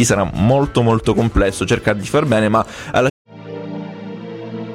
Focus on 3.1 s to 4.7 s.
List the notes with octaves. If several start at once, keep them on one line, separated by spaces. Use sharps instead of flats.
A2 E3 G3 D4 A#4
A#2 F3 A3 E4